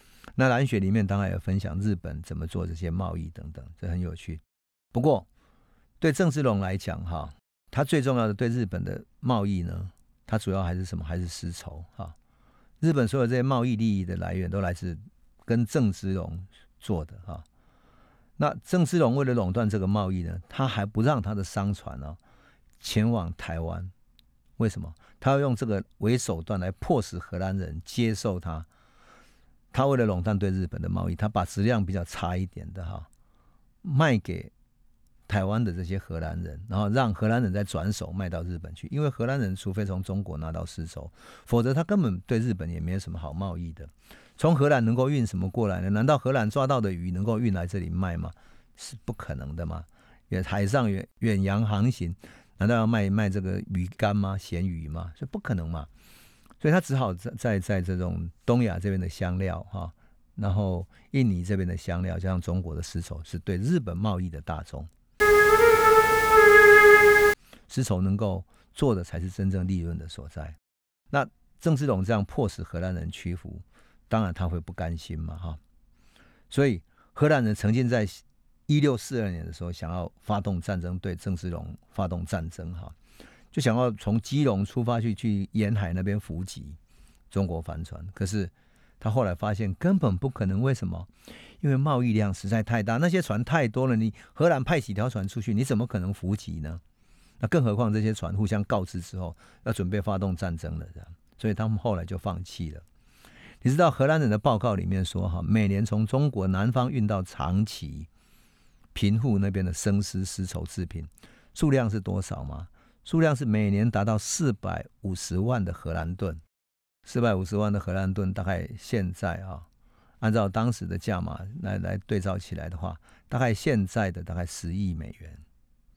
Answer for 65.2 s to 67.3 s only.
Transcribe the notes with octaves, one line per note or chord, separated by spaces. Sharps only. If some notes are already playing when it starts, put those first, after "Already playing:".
Already playing: G#4
A4
A#4
A4
A4
A4
G#4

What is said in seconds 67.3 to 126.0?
丝绸能够做的才是真正利润的所在。那郑芝龙这样迫使荷兰人屈服，当然他会不甘心嘛，哈。所以荷兰人曾经在一六四二年的时候想要发动战争，对郑芝龙发动战争，哈，就想要从基隆出发去去沿海那边伏击中国帆船。可是他后来发现根本不可能，为什么？因为贸易量实在太大，那些船太多了。你荷兰派几条船出去，你怎么可能伏击呢？那更何况这些船互相告知之后，要准备发动战争了，这样，所以他们后来就放弃了。你知道荷兰人的报告里面说，哈，每年从中国南方运到长崎、平户那边的生丝丝绸制品数量是多少吗？数量是每年达到四百五十万的荷兰盾。四百五十万的荷兰盾，大概现在啊，按照当时的价码来来对照起来的话，大概现在的大概十亿美元。